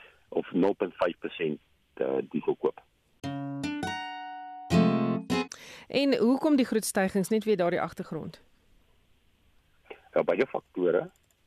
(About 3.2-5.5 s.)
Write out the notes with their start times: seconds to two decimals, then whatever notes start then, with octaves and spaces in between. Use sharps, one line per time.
3.24 C#3
3.63 D4
3.83 F#5 A#5
4.70 C3 F3 G#3 A3
5.30 B3 C4 G#4